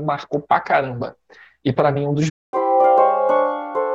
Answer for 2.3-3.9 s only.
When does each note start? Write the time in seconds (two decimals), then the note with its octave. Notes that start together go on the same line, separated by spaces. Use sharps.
2.53 E4 G4 C5 G5
2.80 D5 F5
2.97 G#3 C5 C#5
3.29 D4 C#6
3.75 A4 C5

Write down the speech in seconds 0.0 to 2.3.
marcou pra caramba. E pra mim, um dos